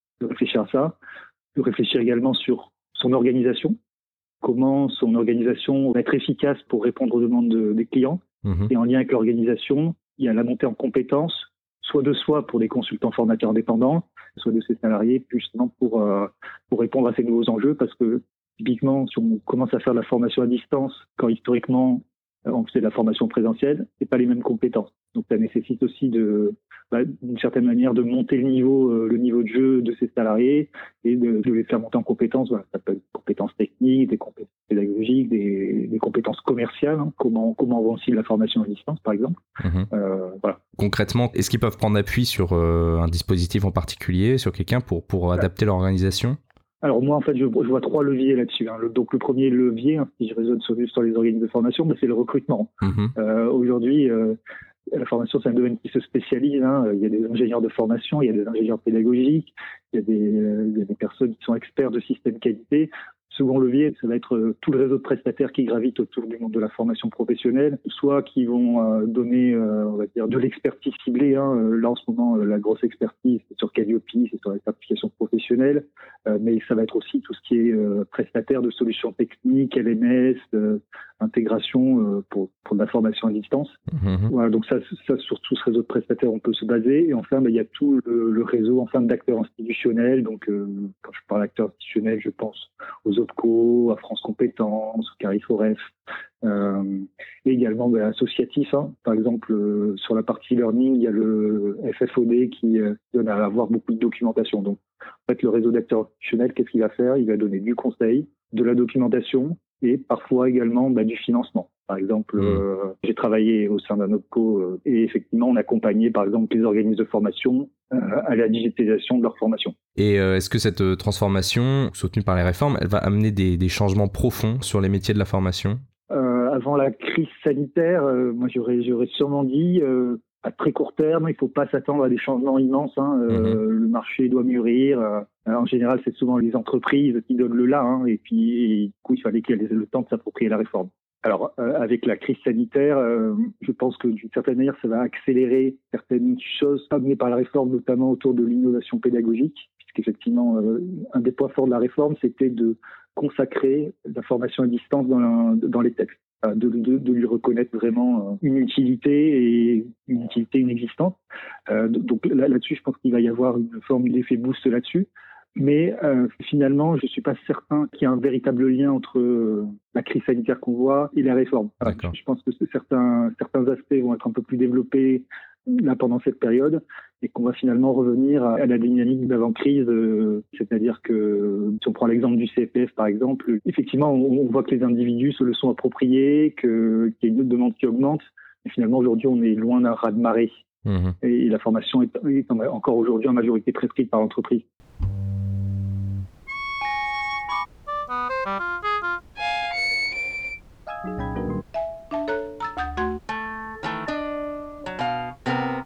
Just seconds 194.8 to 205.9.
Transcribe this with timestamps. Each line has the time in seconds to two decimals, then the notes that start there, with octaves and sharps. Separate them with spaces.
195.00 G2 D4
196.48 C#6
196.81 G#5 A#6
197.49 B5 C#6 D6
197.88 D5
198.09 B3
198.30 C5
198.46 G3
198.60 F4
198.83 G#4
199.03 F4
199.38 F5 G#5
199.74 C#7
200.15 D7
200.87 D#5 F5 G#5 D#6 E6 G#6
201.04 F#3 D#4 G#4
201.17 C2 A#2 C#4 G5 B5 G#6
201.35 F#3 A#3 D4 F#4 A#4 B4
201.46 A#2 D#3 G3 C6
201.74 E5 G#5
202.11 D4 E5 A5
202.28 A4 C#5 A#5 F#6
202.60 A#5 E6 A6
202.77 D2 F#5 D#6 G6 A6
202.97 A3 F#4 F#5 C6 G#6
203.29 A3
203.83 D#3 E3 A3
204.08 D4 D#5
204.86 F#3
204.99 B2 F5
205.46 C3 B3 C4 F#4 A#4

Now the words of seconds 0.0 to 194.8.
de réfléchir à ça de réfléchir également sur son organisation. comment son organisation va être efficace pour répondre aux demandes des clients. Mhm. Et en lien avec l'organisation, il y a la montée en compétences, soit de soi pour des consultants formateurs indépendants, soit de ses salariés, justement pour, euh, pour répondre à ces nouveaux enjeux, parce que typiquement, si on commence à faire de la formation à distance, quand historiquement on faisait de la formation présentielle, c'est pas les mêmes compétences. Donc ça nécessite aussi de, bah, d'une certaine manière, de monter le niveau, euh, le niveau de jeu de ses salariés et de, de les faire monter en compétences. Voilà, ça peut être des compétences techniques, des compétences pédagogiques, des, des compétences commerciales. Hein. comment comment on vend aussi la formation à distance, par exemple. Mhm. Euh, voilà. Concrètement, est-ce qu'ils peuvent prendre appui sur euh, un dispositif en particulier, sur quelqu'un pour pour adapter leur organisation alors moi, en fait, je, vois trois leviers là-dessus. Hein. donc le premier levier, hein, si je raisonne sur, sur les organismes de formation, bah, c'est le recrutement. Mhm. Euh, Aujourd'hui, euh, la formation, c'est un domaine qui se spécialise. Hein. Il y a des ingénieurs de formation, il y a des ingénieurs pédagogiques, il y a des, euh, il y a des personnes qui sont experts de système qualité. Second levier, ça va être euh, tout le réseau de prestataires qui gravitent autour du monde de la formation professionnelle, soit qui vont euh, donner, euh, on va dire, de l'expertise ciblée. Hein. Là, en ce moment, la grosse expertise, c'est sur Calliope, c'est sur la certification professionnelle, mais ça va être aussi tout ce qui est prestataire de solutions techniques, LMS, intégration pour, pour la formation à distance. Mm-hmm. Voilà, donc ça, ça, sur tout ce réseau de prestataires, on peut se baser. Et enfin, ben, il y a tout le, le réseau enfin d'acteurs institutionnels. Donc, quand je parle d'acteurs institutionnels, je pense aux à France Compétences, Cariforef, euh, et également ben, associatif. Hein. Par exemple, euh, sur la partie learning, il y a le FFOD qui euh, donne à avoir beaucoup de documentation. Donc, en fait, le réseau d'acteurs institutionnels, qu'est-ce qu'il va faire? Il va donner du conseil, de la documentation et parfois également ben, du financement. Par exemple, mmh. euh, j'ai travaillé au sein d'un OPCO euh, et effectivement, on accompagnait par exemple les organismes de formation euh, à la digitalisation de leur formation. Et est-ce que cette transformation, soutenue par les réformes, elle va amener des, des changements profonds sur les métiers de la formation? Avant la crise sanitaire, moi j'aurais, j'aurais sûrement dit à très court terme, il ne faut pas s'attendre à des changements immenses. Hein. Mmh. Le marché doit mûrir. en général, c'est souvent les entreprises qui donnent le là, hein, et puis du coup, il fallait qu'elles aient le temps de s'approprier la réforme. Alors, euh, avec la crise sanitaire, euh, je pense que d'une certaine manière, ça va accélérer certaines choses amenées par la réforme, notamment autour de l'innovation pédagogique, puisqu'effectivement, euh, un des points forts de la réforme, c'était de consacrer la formation à distance dans, les textes, de, lui reconnaître vraiment une utilité et une utilité inexistante. donc là-dessus, je pense qu'il va y avoir une forme d'effet boost là-dessus. Mais euh, finalement, je suis pas certain qu'il y ait un véritable lien entre euh, la crise sanitaire qu'on voit et la réforme. Je pense que certains certains aspects vont être un peu plus développés là pendant cette période et qu'on va finalement revenir à, la dynamique d'avant-crise, euh, c'est-à-dire que si on prend l'exemple du CPF par exemple, effectivement on, voit que les individus se le sont appropriés, qu'il y a une demande qui augmente, mais finalement aujourd'hui on est loin d'un raz-de-marée. Mmh et la formation est, est encore aujourd'hui en majorité prescrite par l'entreprise.